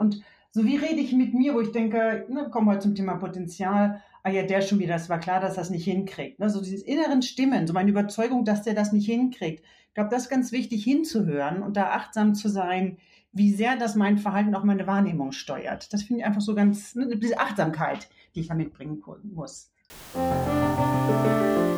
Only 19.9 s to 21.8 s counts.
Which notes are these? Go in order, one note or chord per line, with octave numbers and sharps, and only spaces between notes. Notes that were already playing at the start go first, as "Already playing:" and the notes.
F2 C4
F1
F1 D4
C3
C3 D4
C3
A3
A3
G4
F3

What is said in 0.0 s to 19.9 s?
Und so wie rede ich mit mir, wo ich denke, ne, kommen wir zum Thema Potenzial, ah ja, der schon wieder, es war klar, dass das nicht hinkriegt. Ne? So dieses inneren Stimmen, so meine Überzeugung, dass der das nicht hinkriegt. Ich glaube, das ist ganz wichtig hinzuhören und da achtsam zu sein, wie sehr das mein Verhalten auch meine Wahrnehmung steuert. Das finde ich einfach so ganz, ne, diese Achtsamkeit, die ich da mitbringen muss.